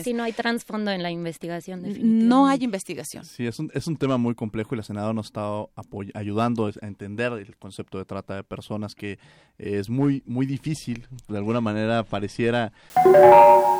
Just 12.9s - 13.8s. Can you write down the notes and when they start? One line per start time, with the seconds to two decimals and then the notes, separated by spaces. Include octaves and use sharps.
12.96 F#5
13.05 F#4
13.14 D5
13.23 G#5
13.32 A#5